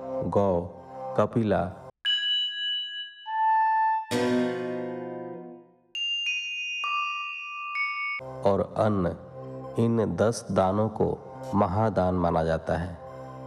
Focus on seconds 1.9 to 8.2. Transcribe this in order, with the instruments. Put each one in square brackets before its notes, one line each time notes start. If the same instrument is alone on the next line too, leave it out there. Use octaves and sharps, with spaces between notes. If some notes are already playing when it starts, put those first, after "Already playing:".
[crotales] G#6 F#7
[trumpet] A5
[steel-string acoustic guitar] B2 F3 B3 D#4
[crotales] F7
D#7
D6
C#7